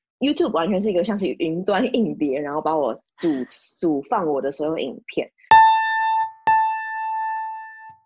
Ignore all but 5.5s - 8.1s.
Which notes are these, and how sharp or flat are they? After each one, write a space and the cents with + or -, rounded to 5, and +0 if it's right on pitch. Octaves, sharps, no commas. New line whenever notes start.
A5 +10
A5 +0